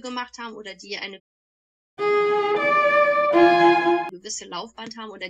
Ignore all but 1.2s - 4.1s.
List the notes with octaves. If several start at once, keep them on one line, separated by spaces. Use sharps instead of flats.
G#4
D5
F4 G#5